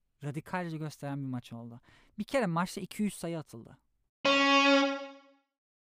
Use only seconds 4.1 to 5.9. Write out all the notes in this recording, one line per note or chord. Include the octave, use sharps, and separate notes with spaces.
C#4